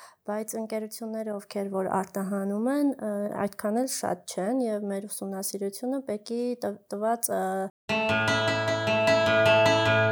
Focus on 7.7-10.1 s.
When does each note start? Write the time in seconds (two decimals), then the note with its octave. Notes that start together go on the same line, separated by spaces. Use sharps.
7.89 A3
8.09 A2
8.28 E4
8.48 E4
8.68 E4
8.87 A3
9.07 E4
9.26 A2
9.46 A3
9.66 E4
9.85 A2